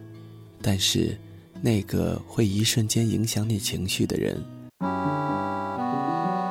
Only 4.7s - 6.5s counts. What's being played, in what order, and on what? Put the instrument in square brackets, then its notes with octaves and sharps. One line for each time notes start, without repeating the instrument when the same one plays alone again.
[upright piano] F#2 [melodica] C#4 E4 G4
[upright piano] D3
G2
[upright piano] B2 [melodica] G3 B3 F#4
[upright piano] C#3
E3
F#3